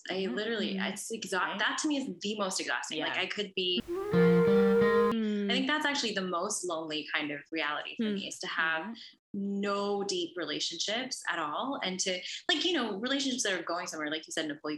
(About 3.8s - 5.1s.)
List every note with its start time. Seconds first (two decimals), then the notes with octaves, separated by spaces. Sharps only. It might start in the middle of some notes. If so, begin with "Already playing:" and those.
3.88 F4
3.96 G4
4.04 G#4
4.13 F3 A#4
4.47 G3
4.81 G#3